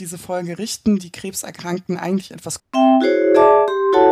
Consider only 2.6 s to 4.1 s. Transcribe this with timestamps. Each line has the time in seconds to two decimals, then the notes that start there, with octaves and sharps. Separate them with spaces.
2.74 C4 E5 G5
3.01 E4 F#4 G#4 C5 C#5
3.35 G#4 D5 E5 A5 D6
3.68 G4 C6
3.93 E4 F#4 A4 C#5 F#5 A5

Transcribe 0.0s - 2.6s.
diese Folge richten, die Krebserkrankten eigentlich etwas